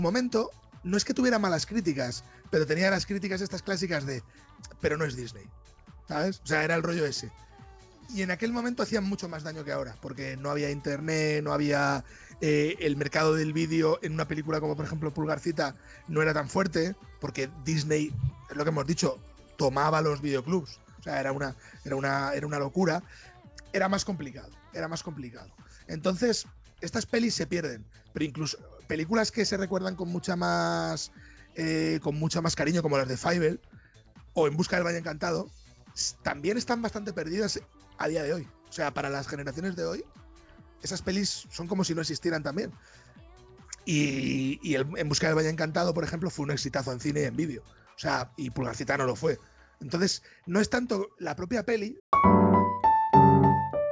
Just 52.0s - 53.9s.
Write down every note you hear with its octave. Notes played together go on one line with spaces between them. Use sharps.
C#6
G2 F#3 A3 B5
B5
A5
F#2 C#3 G3 A5
A5
D5